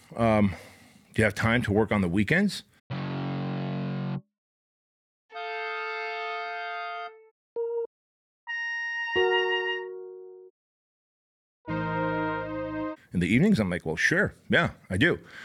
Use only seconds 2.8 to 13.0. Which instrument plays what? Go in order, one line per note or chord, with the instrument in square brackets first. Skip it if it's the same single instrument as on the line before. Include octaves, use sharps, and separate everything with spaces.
[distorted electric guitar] C#3 F#3
[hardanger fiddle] A4 [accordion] F5 D#6 G6
[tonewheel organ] A#4
[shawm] A#5
[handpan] F#4 A#4
[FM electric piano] A#1 A2 E3 [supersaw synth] D#4 C5 [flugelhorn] A#4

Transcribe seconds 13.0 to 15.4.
in the evenings? I'm like, well, sure. Yeah, I do.